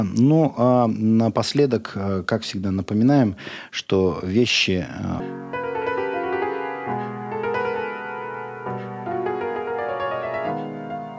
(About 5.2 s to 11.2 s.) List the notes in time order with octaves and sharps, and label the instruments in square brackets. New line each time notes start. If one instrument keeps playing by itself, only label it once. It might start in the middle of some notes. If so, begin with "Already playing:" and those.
Already playing: [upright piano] C#3 F#3 A#3
B4
A#4
A4
A#4
B4
G4
F4
F#4
G4
G#4
B2 G#3 B3
A4
A#4
B4
A#4
A4
B2 G3 B3
F4
F#4
G#4
A#4
G#4
A#4
D5
C#5
C#5
D#5
E5
E5
D#3 G#3 B3 F5
F5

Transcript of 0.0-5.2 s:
Ну, а напоследок, э, как всегда, напоминаем, что вещи